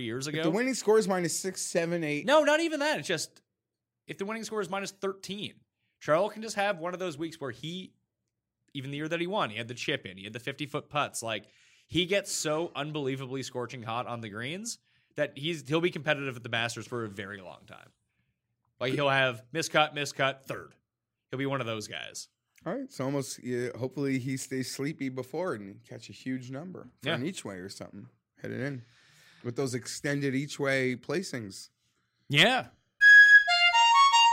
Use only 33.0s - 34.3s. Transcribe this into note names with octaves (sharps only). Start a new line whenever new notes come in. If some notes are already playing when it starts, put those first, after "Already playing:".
G#6
F5
A#5
C#6
A#5